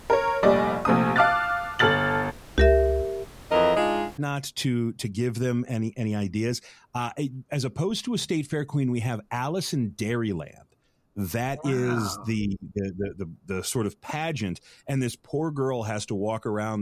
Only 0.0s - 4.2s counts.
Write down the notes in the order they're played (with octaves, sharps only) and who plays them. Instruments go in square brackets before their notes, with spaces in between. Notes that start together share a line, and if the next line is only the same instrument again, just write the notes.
[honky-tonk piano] A#4 C#5
F1 A#1 G3 D5 D#5
A#1 C3 A3 D#6
F5 A5 D6 F6 F#6 A6
G1 A4 F6 A6 F#7
[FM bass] C#2 [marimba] G4 A#4 E5
[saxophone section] F2 E3 A#4 D#5
G#3 D4 D#4 F4 D#5